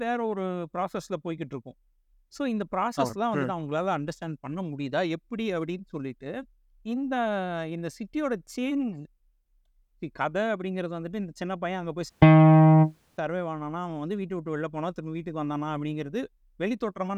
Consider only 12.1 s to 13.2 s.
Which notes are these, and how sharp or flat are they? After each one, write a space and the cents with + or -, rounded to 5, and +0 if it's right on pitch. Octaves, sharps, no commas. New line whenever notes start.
D#3 +20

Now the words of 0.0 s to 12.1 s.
வேற ஒரு ப்ராசஸில் போய்கிட்டு இருக்கும் ஸோ இந்த ப்ராசஸ்லாம் வந்துட்டு அவங்களால அண்டர்ஸ்டாண்ட் பண்ண முடியுதா? எப்படி? அப்படின்னு சொல்லிட்டு இந்த இந்த சிட்டியோட சேஞ்ச் கதை அப்படிங்கிறது வந்துட்டு இந்த சின்ன பையன் அங்கே போய்